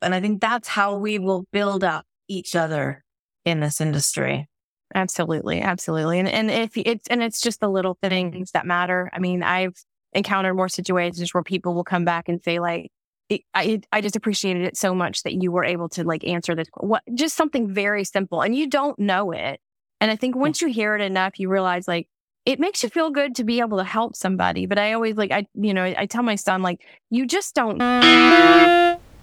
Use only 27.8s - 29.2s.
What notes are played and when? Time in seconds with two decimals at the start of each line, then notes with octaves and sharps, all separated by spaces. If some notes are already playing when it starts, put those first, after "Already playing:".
Already playing: B3
28.03 E3
28.31 F4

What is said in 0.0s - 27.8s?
And I think that's how we will build up each other in this industry. Absolutely. Absolutely. And, and if it's, and it's just the little things that matter. I mean, I've encountered more situations where people will come back and say like, I, I just appreciated it so much that you were able to like answer this, what, just something very simple and you don't know it. And I think once you hear it enough, you realize like, it makes you feel good to be able to help somebody. But I always like, I, you know, I tell my son, like, you just don't